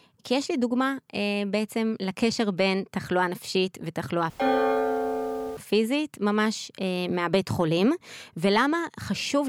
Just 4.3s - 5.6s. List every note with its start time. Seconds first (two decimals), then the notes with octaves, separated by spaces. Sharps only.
4.40 C4 A4 C#5 G5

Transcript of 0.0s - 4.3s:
כי יש לי דוגמה אה, בעצם לקשר בין תחלואה נפשית ותחלואה